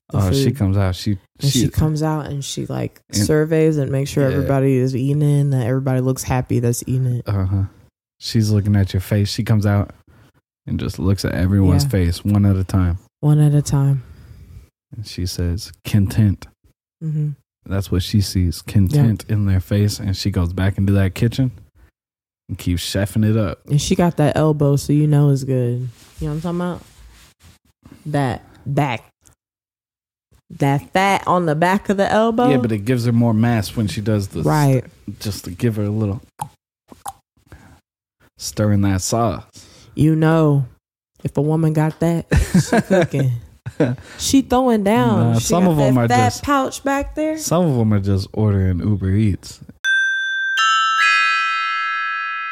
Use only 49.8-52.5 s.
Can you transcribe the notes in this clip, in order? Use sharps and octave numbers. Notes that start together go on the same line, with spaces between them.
G6
E6 A6 F7 G7
G#6 A6 B6 C7 D#7